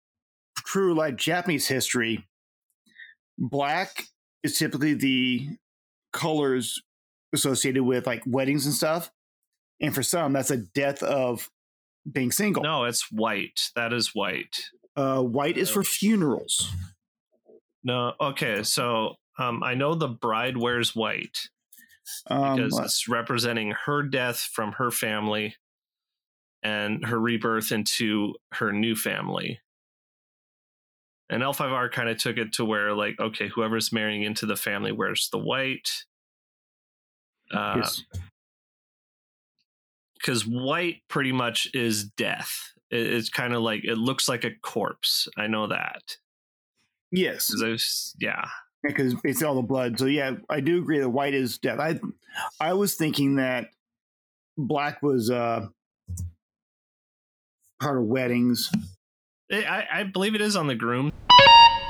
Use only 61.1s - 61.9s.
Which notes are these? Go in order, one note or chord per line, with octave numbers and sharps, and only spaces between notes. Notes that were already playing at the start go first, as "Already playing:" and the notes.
B5
C#5
A#5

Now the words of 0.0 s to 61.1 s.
true like Japanese history, black is typically the colors associated with like weddings and stuff. And for some, that's a death of being single. No, it's white. That is white. Uh, white is for funerals. No, okay. So um, I know the bride wears white Um, because it's representing her death from her family and her rebirth into her new family. And L5R kind of took it to where, like, okay, whoever's marrying into the family wears the white. Because yes. white pretty much is death. It- it's kind of like, it looks like a corpse. I know that. Yes. Was- yeah. because it's all the blood. So yeah, I do agree that white is death. I I was thinking that black was uh part of weddings. It, I, I believe it is on the groom